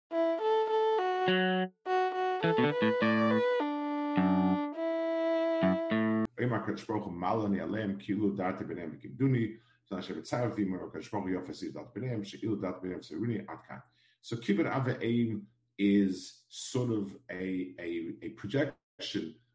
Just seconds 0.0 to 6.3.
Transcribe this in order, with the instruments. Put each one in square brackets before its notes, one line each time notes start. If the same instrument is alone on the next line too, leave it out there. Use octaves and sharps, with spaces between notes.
[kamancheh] E4
A4
A4
F#4
[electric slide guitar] F#3
[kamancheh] F#4
F#4
[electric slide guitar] E3 [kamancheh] A4
[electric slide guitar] B2
D3
[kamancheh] B4
[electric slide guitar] A2
[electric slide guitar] A2 [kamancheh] D5
[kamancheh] B4
D4
[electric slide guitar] F#2
[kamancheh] E4
[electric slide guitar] F#2
A2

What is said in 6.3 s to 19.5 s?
אם הקדוש ברוך הוא מעלני עליהם, כאילו דעתי ביניהם וכיבדוני, זה אשר בצרתי, אומר הקדוש ברוך הוא יופס דעת ביניהם, שאילו דעת ביניהם סרוני, עד כאן. So kibbud av aim is sort of a, a, a projection